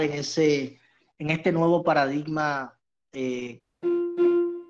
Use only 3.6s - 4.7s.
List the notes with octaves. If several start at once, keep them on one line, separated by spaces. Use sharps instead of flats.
F4
F4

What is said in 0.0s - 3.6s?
en, ese, en este nuevo paradigma eh,